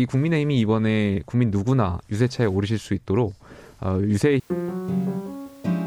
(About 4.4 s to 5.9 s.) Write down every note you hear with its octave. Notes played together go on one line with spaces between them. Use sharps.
F3
F#3
D#2 C#3 F#3 G3
G3
C#4
C#4
F3 G#3 C#4 D4 E4 G4